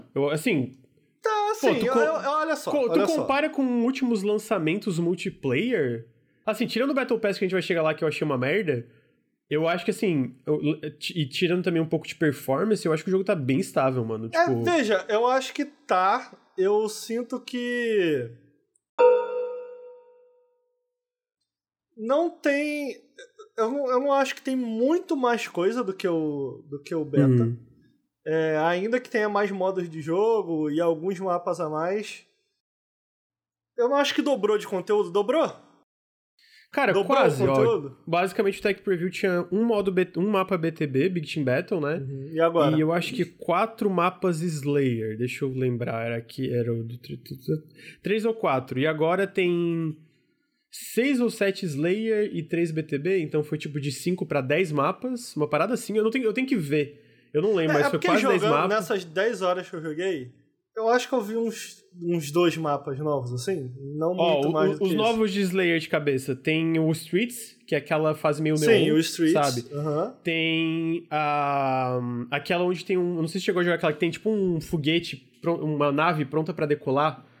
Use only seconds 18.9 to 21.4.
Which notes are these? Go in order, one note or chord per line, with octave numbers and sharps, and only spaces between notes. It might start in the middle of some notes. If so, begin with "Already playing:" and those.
A4 B4 C5 A#5 D#6